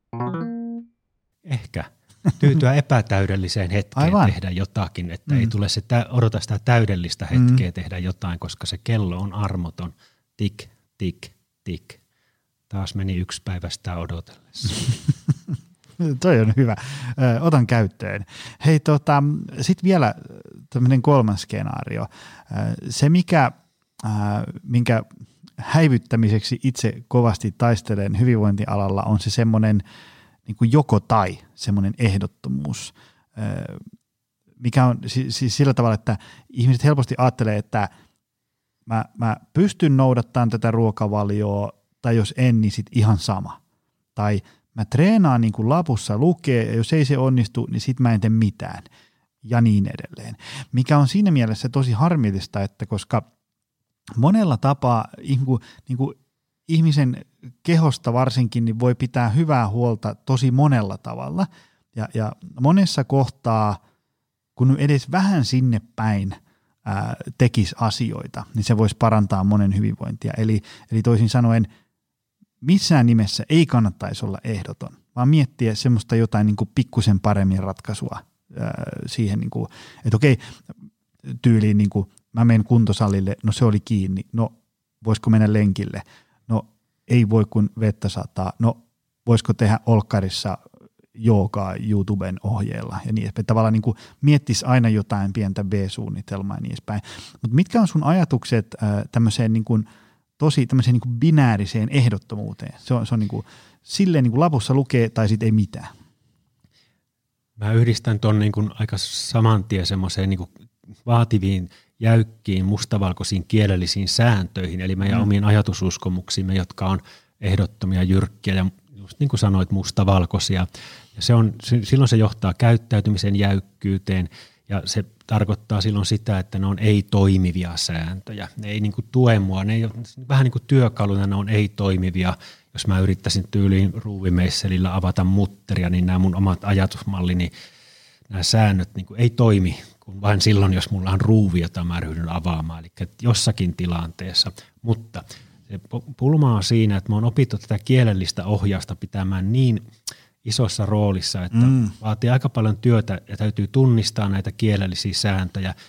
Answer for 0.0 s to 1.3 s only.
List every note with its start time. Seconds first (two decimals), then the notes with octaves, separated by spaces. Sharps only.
0.13 A#2
0.20 B2
0.27 F#3
0.34 E3
0.41 A#3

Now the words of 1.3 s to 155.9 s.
Ehkä. Tyytyä epätäydelliseen hetkeen aivan. tehdä jotakin, että mm. ei tule se, odota sitä täydellistä hetkeä mm. tehdä jotain, koska se kello on armoton. Tik, tik, tik. Taas meni yksi päivä sitä odotellessa. Toi on hyvä. Ö, otan käyttöön. Hei, tota, sitten vielä tämmöinen kolmas skenaario. Se, mikä, minkä häivyttämiseksi itse kovasti taistelen hyvinvointialalla, on se semmoinen niin kuin joko tai, semmoinen ehdottomuus, mikä on siis sillä tavalla, että ihmiset helposti ajattelee, että mä, mä pystyn noudattamaan tätä ruokavalioa, tai jos en, niin sit ihan sama. Tai mä treenaan niin kuin lapussa lukee, ja jos ei se onnistu, niin sit mä en tee mitään. Ja niin edelleen. Mikä on siinä mielessä tosi harmillista, että koska monella tapaa niin kuin, niin kuin ihmisen kehosta varsinkin niin voi pitää hyvää huolta tosi monella tavalla. Ja, ja monessa kohtaa, kun edes vähän sinne päin tekisi asioita, niin se voisi parantaa monen hyvinvointia. Eli, eli toisin sanoen– missään nimessä ei kannattaisi olla ehdoton, vaan miettiä semmoista jotain niin kuin pikkusen paremmin ratkaisua ää, siihen, niin kuin, että okei, tyyliin niin kuin, mä menen kuntosalille, no se oli kiinni, no voisiko mennä lenkille, no ei voi kun vettä sataa, no voisiko tehdä olkkarissa joogaa YouTuben ohjeella ja niin edespäin. Tavallaan niin kuin miettisi aina jotain pientä B-suunnitelmaa ja niin edespäin. Mutta mitkä on sun ajatukset äh, tämmöiseen niin kuin– tosi tämmöiseen niin kuin binääriseen ehdottomuuteen. Se on, se on niin kuin, silleen niin kuin lapussa lukee tai sitten ei mitään. Mä yhdistän tuon niin kuin aika saman tien semmoiseen niin vaativiin, jäykkiin, mustavalkoisiin kielellisiin sääntöihin, eli meidän mm. omiin ajatususkomuksiimme, jotka on ehdottomia, jyrkkiä ja just niin kuin sanoit, mustavalkoisia. Ja se on, silloin se johtaa käyttäytymisen jäykkyyteen ja se tarkoittaa silloin sitä, että ne on ei-toimivia sääntöjä. Ne ei niin kuin tue mua, ne ei vähän niin kuin työkaluna ne on ei-toimivia. Jos mä yrittäisin tyyliin ruuvimeisselillä avata mutteria, niin nämä mun omat ajatusmallini, nämä säännöt niin kuin ei toimi kuin vain silloin, jos mulla on ruuvi, jota mä ryhdyn avaamaan, eli jossakin tilanteessa. Mutta se pulma on siinä, että mä oon opittu tätä kielellistä ohjausta pitämään niin– isossa roolissa, että mm. vaatii aika paljon työtä ja täytyy tunnistaa näitä kielellisiä sääntöjä